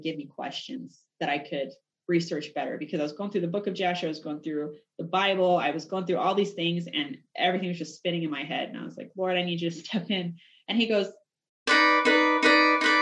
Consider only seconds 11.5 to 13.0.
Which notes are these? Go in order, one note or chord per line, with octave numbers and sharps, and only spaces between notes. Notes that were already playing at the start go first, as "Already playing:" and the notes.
D#4 B4 D5
D#4 B4 D5
D#4 B4 D5
D#4 B4 D5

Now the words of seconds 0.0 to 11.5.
give me questions that I could research better because I was going through the book of Joshua, I was going through the Bible, I was going through all these things, and everything was just spinning in my head. And I was like, Lord, I need you to step in. And he goes,